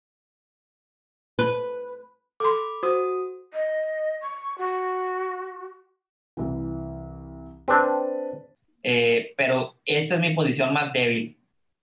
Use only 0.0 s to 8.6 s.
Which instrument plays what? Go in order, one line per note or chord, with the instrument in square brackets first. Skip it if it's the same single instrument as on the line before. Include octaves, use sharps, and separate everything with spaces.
[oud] B4
[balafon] A4 C6 [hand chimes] B5 D6
[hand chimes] F#4 D#6 [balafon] C5
[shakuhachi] D#5
C#6
F#4
[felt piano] C2 E3
[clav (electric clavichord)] C4 D4 [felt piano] B4 A5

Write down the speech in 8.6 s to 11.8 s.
eh, pero esta es mi posición más débil.